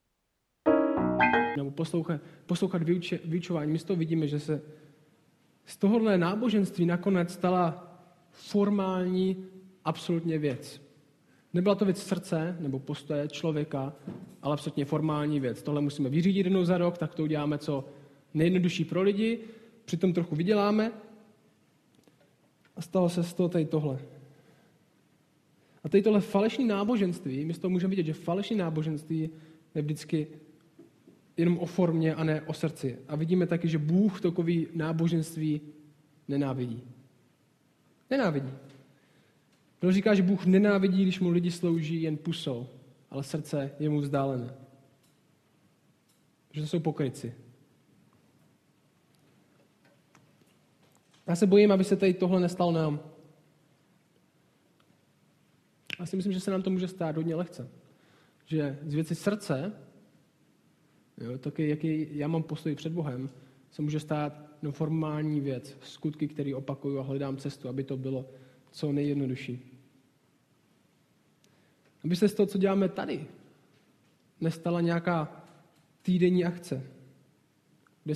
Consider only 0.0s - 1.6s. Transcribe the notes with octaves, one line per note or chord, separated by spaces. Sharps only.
C#4 D#4 E4 A#4 D#5
B1 D#4
G5 A5 G6 B6 C7 D#7
A#4 G#5 G6 A#6